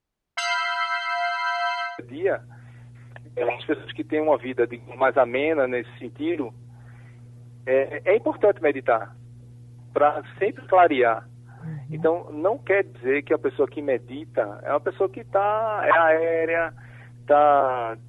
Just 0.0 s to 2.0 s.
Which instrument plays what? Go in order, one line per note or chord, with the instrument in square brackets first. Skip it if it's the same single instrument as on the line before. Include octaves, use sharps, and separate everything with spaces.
[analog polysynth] F5 B5 E6 G6 C7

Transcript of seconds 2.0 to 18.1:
a dia, é, as pessoas que têm uma vida mais amena nesse sentido, é, é importante meditar para sempre clarear. Então, não quer dizer que a pessoa que medita é uma pessoa que está é aérea, está